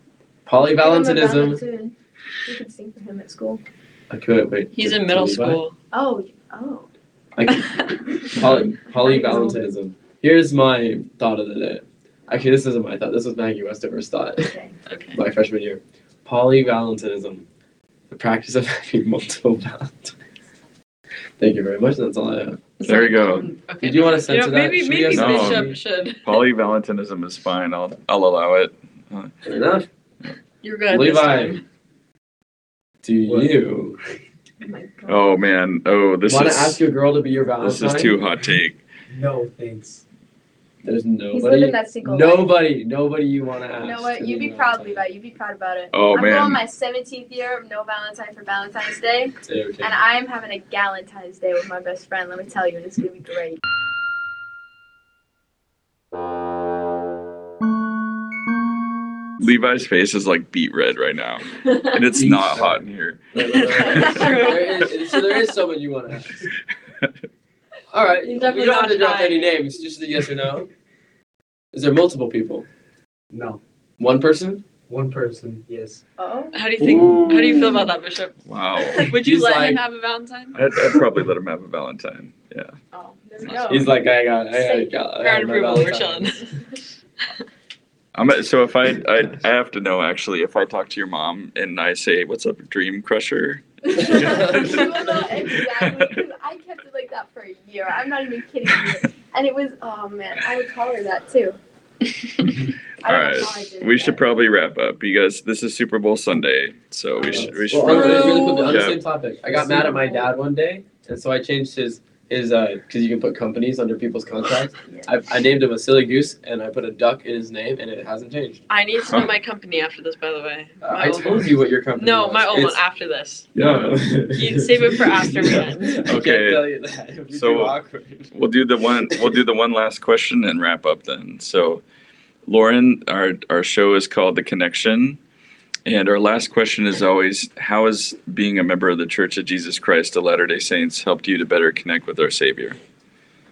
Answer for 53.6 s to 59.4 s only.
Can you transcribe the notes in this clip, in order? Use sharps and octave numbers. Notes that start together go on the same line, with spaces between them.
F6
F2
A3 C#6 F#6
C#7
A#3 C#6 G6